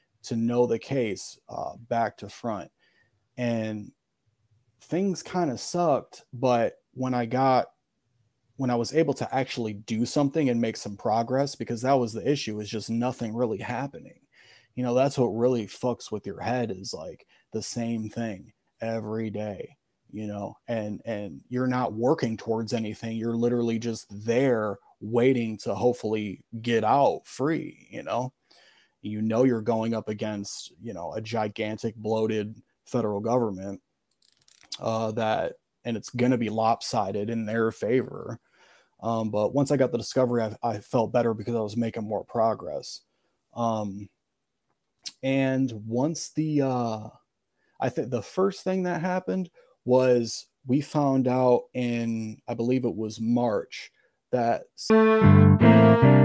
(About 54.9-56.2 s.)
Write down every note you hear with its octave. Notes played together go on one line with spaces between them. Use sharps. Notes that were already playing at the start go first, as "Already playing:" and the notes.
Already playing: A3
G2 D3 G3
A2 E3 A3 A#3 C4 E4
C3 G3 D4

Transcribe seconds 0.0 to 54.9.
to know the case uh, back to front. And things kind of sucked, but when I got when I was able to actually do something and make some progress, because that was the issue, is just nothing really happening. You know, that's what really fucks with your head is like the same thing every day, you know, and and you're not working towards anything. You're literally just there waiting to hopefully get out free, you know. You know you're going up against, you know, a gigantic bloated federal government uh, that and it's going to be lopsided in their favor um, but once I got the discovery, I, I, felt better because I was making more progress. Um, and once the, uh, I think the first thing that happened was we found out in, I believe it was March, that